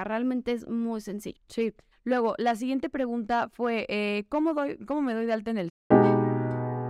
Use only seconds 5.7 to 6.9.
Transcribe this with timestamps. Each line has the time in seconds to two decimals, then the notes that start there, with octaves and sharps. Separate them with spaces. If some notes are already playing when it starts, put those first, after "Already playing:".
5.90 B2 G#3 B3 D#4 G4